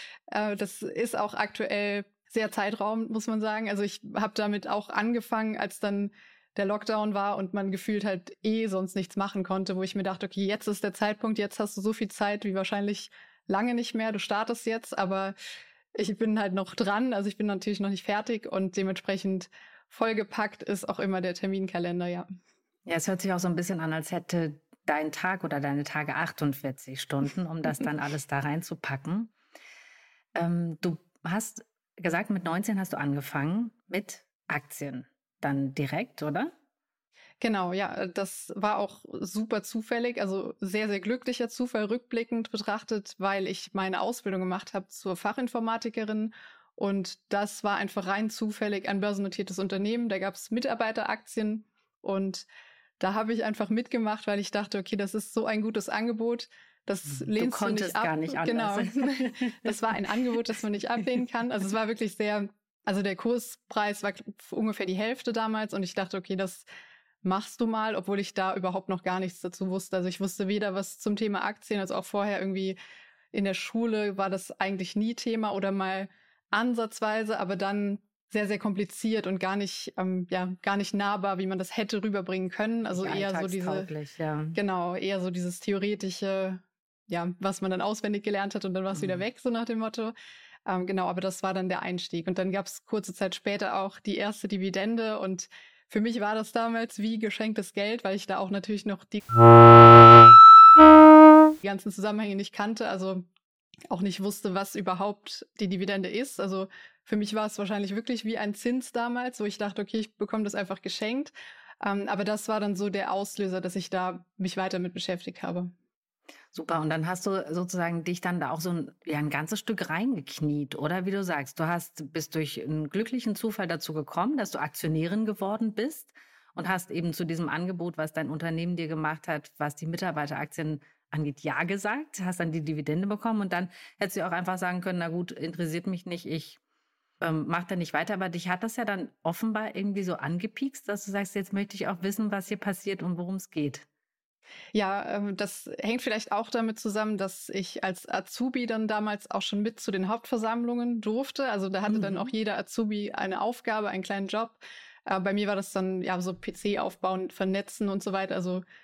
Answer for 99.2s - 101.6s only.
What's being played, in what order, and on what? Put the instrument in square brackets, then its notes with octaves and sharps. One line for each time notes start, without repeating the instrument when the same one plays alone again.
[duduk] A#2 [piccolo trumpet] E6
[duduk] D#4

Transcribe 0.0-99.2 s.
äh, das ist auch aktuell sehr Zeitraum, muss man sagen. Also ich habe damit auch angefangen, als dann der Lockdown war und man gefühlt halt eh sonst nichts machen konnte, wo ich mir dachte, okay, jetzt ist der Zeitpunkt, jetzt hast du so viel Zeit wie wahrscheinlich lange nicht mehr. Du startest jetzt, aber ich bin halt noch dran, also ich bin natürlich noch nicht fertig und dementsprechend vollgepackt ist auch immer der Terminkalender, ja. Ja, es hört sich auch so ein bisschen an, als hätte dein Tag oder deine Tage 48 Stunden, um das dann alles da reinzupacken. Ähm, du hast gesagt, mit 19 hast du angefangen mit Aktien. Dann direkt, oder? Genau, ja, das war auch super zufällig, also sehr, sehr glücklicher Zufall rückblickend betrachtet, weil ich meine Ausbildung gemacht habe zur Fachinformatikerin und das war einfach rein zufällig ein börsennotiertes Unternehmen. Da gab es Mitarbeiteraktien und da habe ich einfach mitgemacht, weil ich dachte, okay, das ist so ein gutes Angebot. Das du lehnst du, nicht ab. gar nicht anders. Genau. Das war ein Angebot, das man nicht ablehnen kann. Also es war wirklich sehr, also der Kurspreis war ungefähr die Hälfte damals und ich dachte, okay, das machst du mal, obwohl ich da überhaupt noch gar nichts dazu wusste. Also ich wusste weder was zum Thema Aktien, als auch vorher irgendwie in der Schule war das eigentlich nie Thema oder mal ansatzweise, aber dann sehr, sehr kompliziert und gar nicht, ähm, ja, gar nicht nahbar, wie man das hätte rüberbringen können. Also eher so diese, ja. genau, eher so dieses theoretische, ja, was man dann auswendig gelernt hat und dann war es mhm. wieder weg, so nach dem Motto. Ähm, genau, aber das war dann der Einstieg. Und dann gab es kurze Zeit später auch die erste Dividende und für mich war das damals wie geschenktes Geld, weil ich da auch natürlich noch die